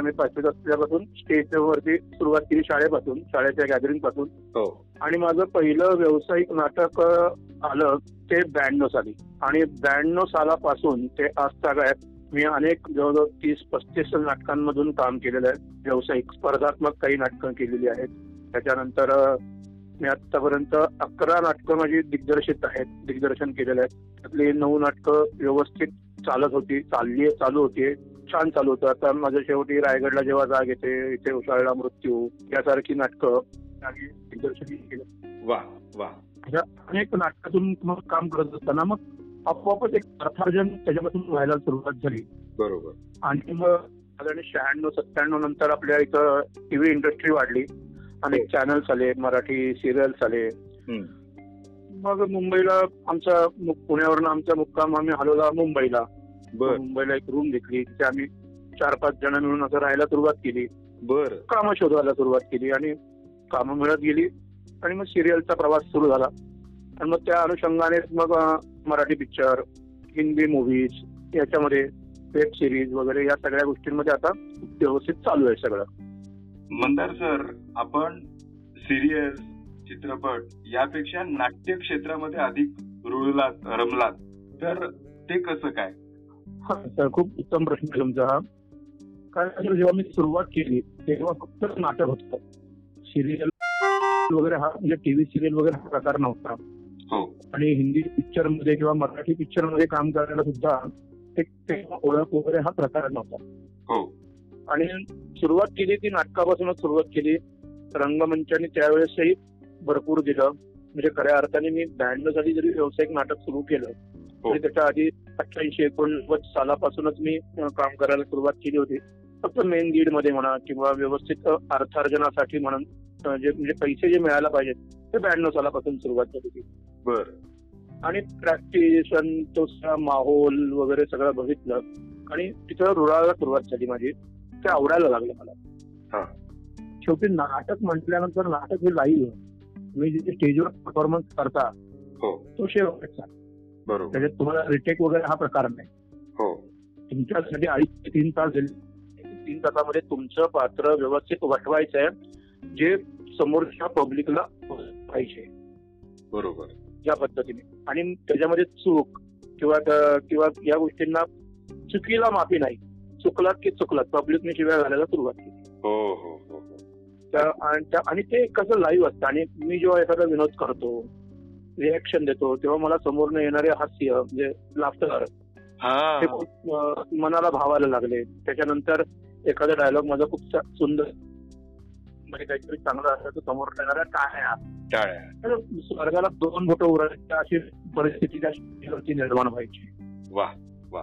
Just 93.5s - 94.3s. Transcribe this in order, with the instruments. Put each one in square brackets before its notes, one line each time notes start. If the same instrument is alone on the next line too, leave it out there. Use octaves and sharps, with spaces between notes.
[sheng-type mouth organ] F5
[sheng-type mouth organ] G4 [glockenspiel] C6
[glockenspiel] C6
[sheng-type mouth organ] G4 [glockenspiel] A#5
[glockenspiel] A#5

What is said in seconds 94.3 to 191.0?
वगैरे हा म्हणजे टीव्ही सिरियल वगैरे हा प्रकार नव्हता. हो. आणि हिंदी पिक्चरमध्ये किंवा मराठी पिक्चरमध्ये काम करायला सुद्धा ओळख वगैरे हा प्रकार नव्हता. हो. आणि सुरुवात केली ती नाटकापासूनच सुरुवात केली. रंगमंचाने त्यावेळेसही भरपूर दिलं. म्हणजे खऱ्या अर्थाने मी ब्याण्णव साली जरी व्यावसायिक नाटक सुरू केलं हो. तरी त्याच्या आधी अठ्ठ्याऐंशी एकोणनव्वद सालापासूनच मी काम करायला सुरुवात केली होती. फक्त मेन लीडमध्ये म्हणा किंवा व्यवस्थित अर्थार्जनासाठी म्हणून जे म्हणजे पैसे जे मिळायला पाहिजेत ते ब्याण्णव सालापासून सुरुवात झाली होती. बर. आणि प्रॅक्टिस आणि तो माहोल वगैरे सगळं बघितलं. आणि तिथं रुळाला सुरुवात झाली माझी. ते आवडायला लागलं मला. हा. शेवटी नाटक म्हटल्यानंतर नाटक हे लाईव्ह तुम्ही जिथे स्टेजवर परफॉर्मन्स करता हो. तो शेवटचा बरोबर. त्याच्यात तुम्हाला रिटेक वगैरे हा प्रकार नाही. हो. तुमच्यासाठी अडीच ते तीन तास तीन तासामध्ये तुमचं पात्र व्यवस्थित वटवायचं आहे जे समोरच्या पब्लिकला पाहिजे. बरोबर. या पद्धतीने. आणि त्याच्यामध्ये चूक किंवा किंवा या गोष्टींना चुकीला माफी नाही. चुकलात की चुकलात. पब्लिकने शिव्या घालायला सुरुवात केली. हो हो हो हो. आणि ते कसं लाईव्ह असतं. आणि मी जेव्हा एखादा विनोद करतो रिॲक्शन देतो तेव्हा मला समोरनं येणारे हास्य म्हणजे लाफ्टर हा. ते खूप अं, मनाला भावायला लागले. त्याच्यानंतर एखादा डायलॉग माझा खूप सुंदर म्हणजे काहीतरी चांगलं असलं तर समोर येणाऱ्या टाळ्या. स्वर्गाला दोन बोटं उरायच्या अशी परिस्थिती निर्माण व्हायची. वा.